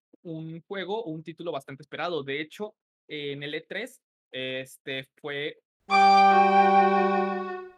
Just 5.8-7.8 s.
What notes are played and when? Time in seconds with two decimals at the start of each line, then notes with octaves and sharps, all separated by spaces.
5.90 G3 G5 D6
6.31 F#4